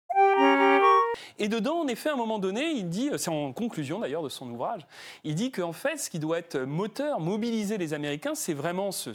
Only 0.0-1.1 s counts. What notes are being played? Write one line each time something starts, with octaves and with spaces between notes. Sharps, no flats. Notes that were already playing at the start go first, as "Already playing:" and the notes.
F5
G4 G5
C#4 A#5
G4 A#5
A#4 C#6